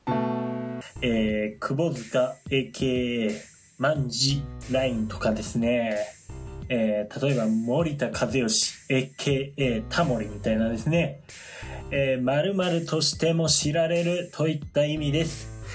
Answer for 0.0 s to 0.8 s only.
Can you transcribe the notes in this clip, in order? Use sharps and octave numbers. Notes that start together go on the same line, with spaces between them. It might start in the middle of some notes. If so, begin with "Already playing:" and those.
B2 A3 A5